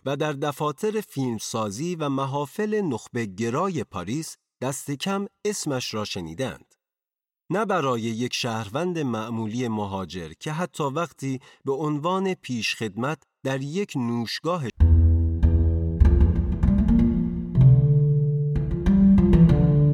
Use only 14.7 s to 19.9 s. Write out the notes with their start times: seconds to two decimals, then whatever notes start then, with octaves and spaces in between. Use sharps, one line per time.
14.80 E2
15.43 E2
16.00 E2
16.05 F2
16.20 E2
16.35 F2
16.52 E3
16.63 A3
16.67 G3
16.78 A3
16.88 A#3
16.99 F3
17.55 C3
17.61 D3
18.56 E3
18.71 F3
18.86 G3
19.18 F3
19.33 E3
19.49 D3